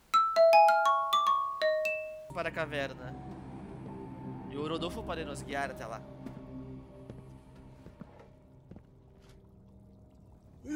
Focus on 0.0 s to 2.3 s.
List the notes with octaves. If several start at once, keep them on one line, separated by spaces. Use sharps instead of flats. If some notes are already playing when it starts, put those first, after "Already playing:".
E6
E5
G#5
F6
C#6
D6
C#6
D#5
E7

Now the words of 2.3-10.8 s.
para a caverna. E o Rodolfo pode nos guiar até lá. E